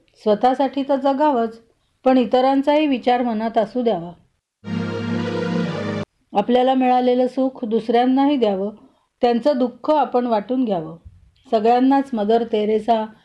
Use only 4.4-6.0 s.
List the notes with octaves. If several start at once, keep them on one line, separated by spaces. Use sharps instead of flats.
G#2 F3 A#3 A#4
B4
G#2 D#3 G#3 D5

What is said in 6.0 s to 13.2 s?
आपल्याला मिळालेलं सुख दुसऱ्यांनाही द्यावं त्यांचं दुःख आपण वाटून घ्यावं. सगळ्यांनाच मदर तेरेसा